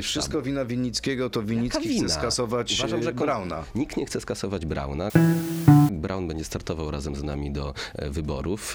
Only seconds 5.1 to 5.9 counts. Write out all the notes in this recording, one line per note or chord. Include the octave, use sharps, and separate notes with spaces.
E3
D3